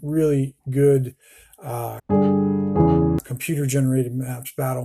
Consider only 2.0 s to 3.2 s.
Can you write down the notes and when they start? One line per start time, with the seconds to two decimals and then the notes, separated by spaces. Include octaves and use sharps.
2.09 G2 D3 G3 G#4
2.75 E2 C#3 E3 G#4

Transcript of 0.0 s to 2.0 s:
really good uh,